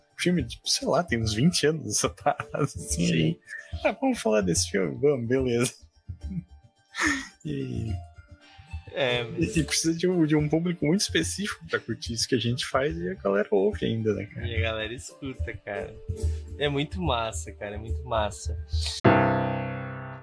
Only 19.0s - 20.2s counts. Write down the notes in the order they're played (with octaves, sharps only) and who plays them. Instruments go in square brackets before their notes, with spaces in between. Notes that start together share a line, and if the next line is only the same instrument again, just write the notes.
[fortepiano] C2 G2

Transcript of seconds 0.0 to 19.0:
filme, tipo, sei lá, tem uns 20 anos essa parada, assim. Sim. Ah, vamos falar desse filme, vamos, beleza. E é, e precisa de um, de um público muito específico para curtir isso que a gente faz e a galera ouve ainda, né, cara? E a galera escuta, cara. É muito massa, cara, é muito massa.